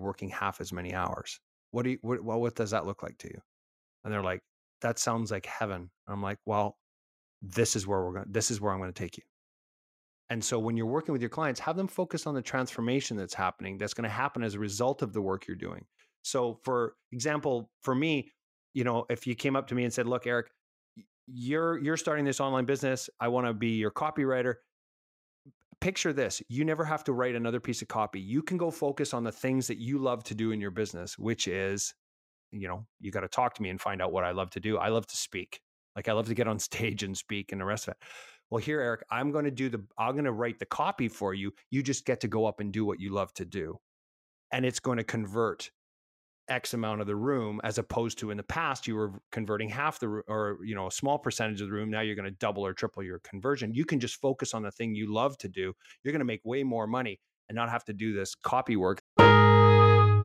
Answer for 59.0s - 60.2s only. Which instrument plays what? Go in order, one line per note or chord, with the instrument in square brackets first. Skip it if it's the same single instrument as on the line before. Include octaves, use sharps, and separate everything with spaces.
[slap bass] G#2 G#3 [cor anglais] G#4 [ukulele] A#4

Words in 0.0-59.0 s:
working half as many hours. What do you what, what does that look like to you? And they're like, that sounds like heaven. I'm like, well, this is where we're going this is where I'm going to take you. And so when you're working with your clients, have them focus on the transformation that's happening, that's going to happen as a result of the work you're doing. So, for example, for me, you know, if you came up to me and said, "Look, Erik, you're you're starting this online business. I want to be your copywriter." Picture this: you never have to write another piece of copy. You can go focus on the things that you love to do in your business, which is, you know, you got to talk to me and find out what I love to do. I love to speak. Like I love to get on stage and speak and the rest of it. Well, here, Erik, I'm going to do the, I'm going to write the copy for you. You just get to go up and do what you love to do. And it's going to convert X amount of the room as opposed to in the past, you were converting half the room or, you know, a small percentage of the room. Now you're going to double or triple your conversion. You can just focus on the thing you love to do. You're going to make way more money and not have to do this copy work